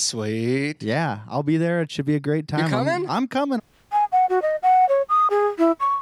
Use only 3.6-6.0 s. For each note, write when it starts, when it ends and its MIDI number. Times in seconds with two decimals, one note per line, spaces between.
3.92 4.05 80
4.12 4.26 78
4.29 4.42 66
4.42 4.56 75
4.63 4.88 78
4.89 5.02 73
5.09 5.27 87
5.30 5.47 68
5.58 5.72 64
5.80 5.95 85